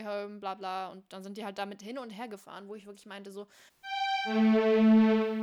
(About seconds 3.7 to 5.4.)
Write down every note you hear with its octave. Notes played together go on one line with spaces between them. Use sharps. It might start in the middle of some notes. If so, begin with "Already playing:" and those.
G5
A3